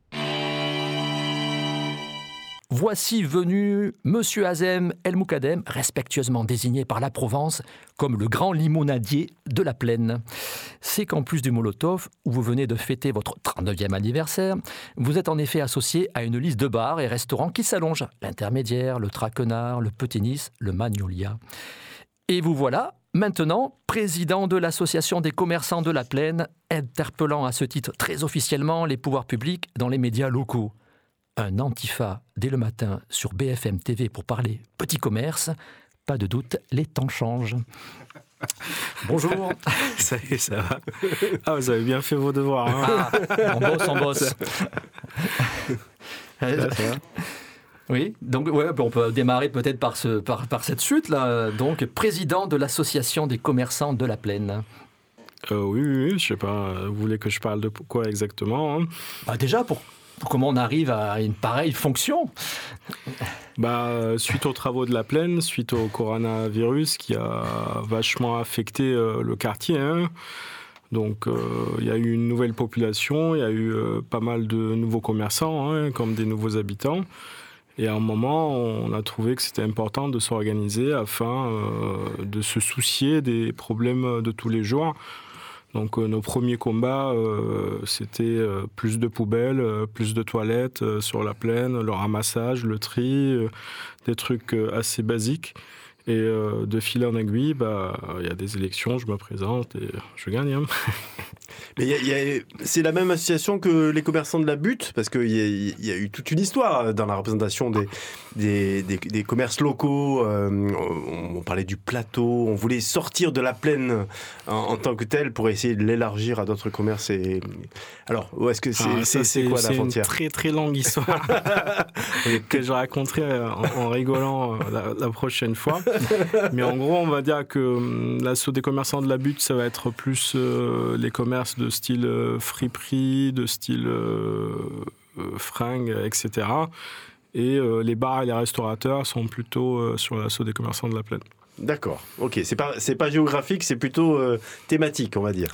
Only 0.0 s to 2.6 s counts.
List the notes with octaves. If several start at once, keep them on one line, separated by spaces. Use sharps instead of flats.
D2 G5 B5